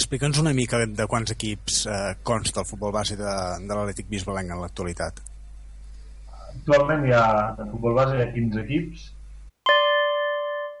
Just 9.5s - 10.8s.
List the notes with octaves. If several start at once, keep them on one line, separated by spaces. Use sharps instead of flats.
D5 C6